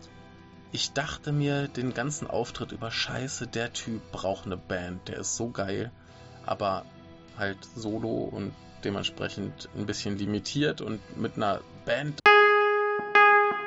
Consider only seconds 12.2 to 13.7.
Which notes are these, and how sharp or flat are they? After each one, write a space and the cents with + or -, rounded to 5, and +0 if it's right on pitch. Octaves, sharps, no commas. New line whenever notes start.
G#4 -5
G#4 -15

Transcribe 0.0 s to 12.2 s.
ich dachte mir den ganzen Auftritt über Scheiße, der Typ braucht eine Band, der ist so geil, aber halt solo und dementsprechend ein bisschen limitiert und mit einer Band